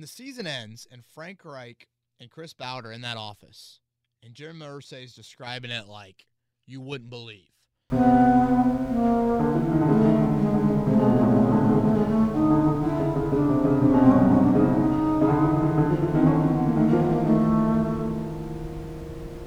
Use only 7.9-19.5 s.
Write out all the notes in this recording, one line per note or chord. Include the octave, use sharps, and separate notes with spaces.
C3 B3
A#3
D3
E3
D#3
D3
C#3 A3
D#3
D3
G#3
D3
G#3
C#3
C3 G#3
A3
B2 G#3
A3
A#2 G#3
A2 A3
G#3
C#3 A3
G#3
D3 A3
G#3
A3
D#3 G#3
A3
G#3
A3
D3 D#4
D3
D3
D3 E4
C#3
C#3
C#3 D4
C3
C#3
C3 D4
B2 C#4
G2 C4
C#4
F#2
G#2 C#4
D4
C#3 D#4
E4
D#4
C#3
D3
E3
D#3
D3
F3
E3
B3
D#3
C4
D3 C#4
C4
B3
A#3
D#3 A3
A#3
F3
B3
E3 A3 A#3
D#3 A3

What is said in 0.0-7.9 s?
the season ends and Frank Reich and Chris Ballard in that office, and Jim is describing it like you wouldn't believe